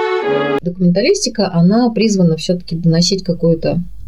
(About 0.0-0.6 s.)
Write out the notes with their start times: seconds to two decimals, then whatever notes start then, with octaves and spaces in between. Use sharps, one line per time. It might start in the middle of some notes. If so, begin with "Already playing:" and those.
Already playing: F#4 A4
0.23 E2 D3 A3 C#4 G#4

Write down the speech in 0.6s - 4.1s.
документалистика, она призвана все-таки доносить какую-то